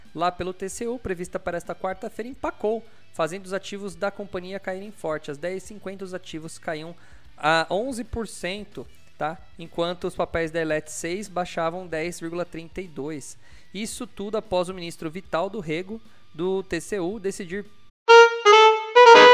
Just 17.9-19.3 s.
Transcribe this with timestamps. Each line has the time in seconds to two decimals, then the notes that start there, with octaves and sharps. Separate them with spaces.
18.09 A#4
18.46 G#4
18.53 A4
18.96 B4
19.06 A#4
19.15 D#4 G#4 B4